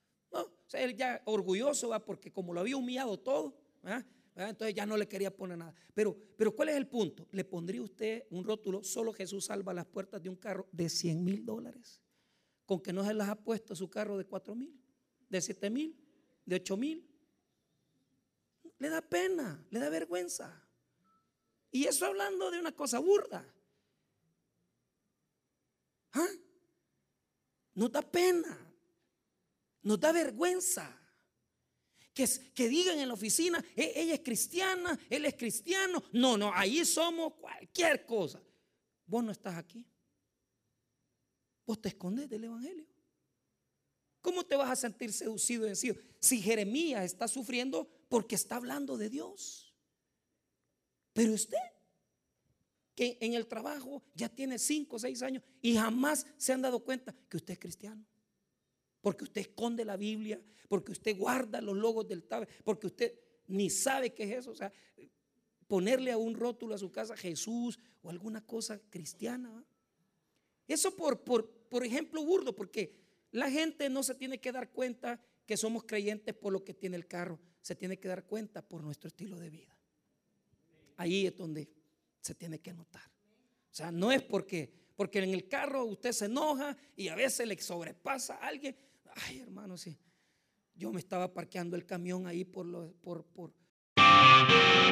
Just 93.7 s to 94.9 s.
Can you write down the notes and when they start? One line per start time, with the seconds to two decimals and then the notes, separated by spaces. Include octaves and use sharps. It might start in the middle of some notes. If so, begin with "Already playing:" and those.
93.98 G2 C4 D6
94.22 C3
94.49 F#3 C4 A#4